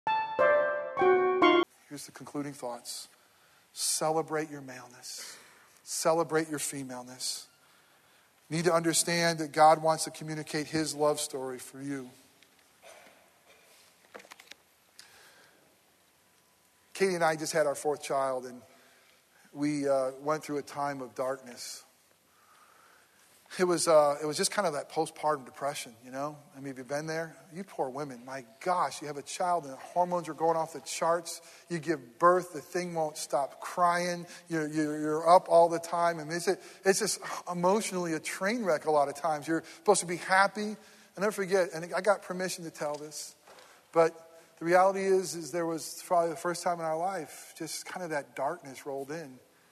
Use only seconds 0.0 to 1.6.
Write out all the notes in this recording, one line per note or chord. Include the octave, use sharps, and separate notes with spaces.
A5
C5 D5 E5
F#4 G5 C#6
D#4 F4 F5 C6 C#6